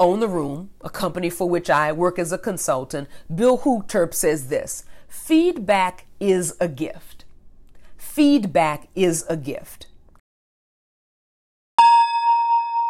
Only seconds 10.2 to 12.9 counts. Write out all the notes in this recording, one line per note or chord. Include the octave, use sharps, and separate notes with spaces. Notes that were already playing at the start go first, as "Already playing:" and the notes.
A#5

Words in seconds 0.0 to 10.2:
Own the Room, a company for which I work as a consultant, Bill Hoogterp says this feedback is a gift. Feedback is a gift.